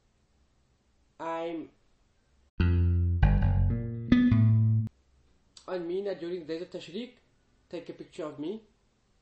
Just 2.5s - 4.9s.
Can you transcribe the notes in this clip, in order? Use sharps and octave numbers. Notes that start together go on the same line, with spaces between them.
F2
G1
F#1
A#2
B3
A2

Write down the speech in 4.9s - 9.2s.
on Mina during the days of Tashriq, take a picture of me